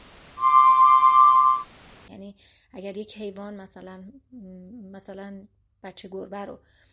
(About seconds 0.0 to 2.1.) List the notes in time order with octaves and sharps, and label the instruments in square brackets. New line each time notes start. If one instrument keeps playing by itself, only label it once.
[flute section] C6 D6